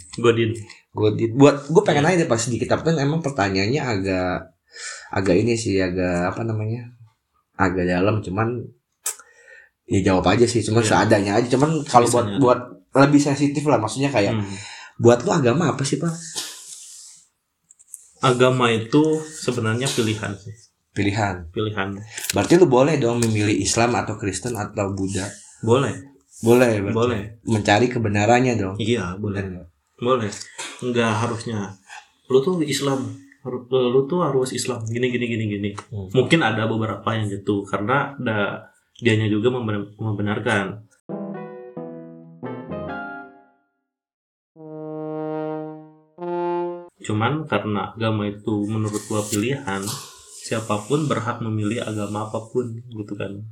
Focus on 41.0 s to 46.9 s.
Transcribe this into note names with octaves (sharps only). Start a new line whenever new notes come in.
E3 G3 G#3
F#4 B4
E3 B3
B2 E3 C4 G4 A4
F2 D#3 G#3 C5 D#5
C4 D4 G4 F5 G#5 F6
D#3
F3